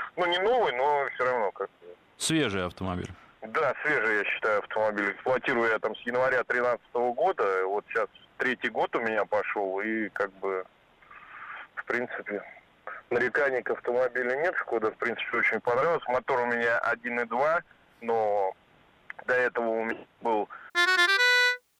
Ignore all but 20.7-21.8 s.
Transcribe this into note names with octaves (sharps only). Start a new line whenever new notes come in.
F4
F#4
F4
G4
B4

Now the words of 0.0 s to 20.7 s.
ну не новый, но все равно как Свежий автомобиль. Да, свежий, я считаю, автомобиль. Эксплуатирую я там с января 2013 года, вот сейчас третий год у меня пошел, и как бы, в принципе, нареканий к автомобилю нет. Шкода, в принципе, очень понравилась. Мотор у меня 1.2, но до этого у меня был